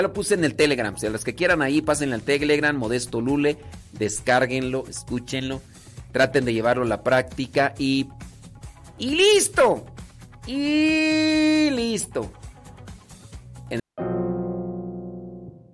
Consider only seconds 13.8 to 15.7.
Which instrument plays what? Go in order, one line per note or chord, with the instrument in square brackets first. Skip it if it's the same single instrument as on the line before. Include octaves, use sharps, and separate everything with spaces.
[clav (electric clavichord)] B1 F3 F#3 C4 D#5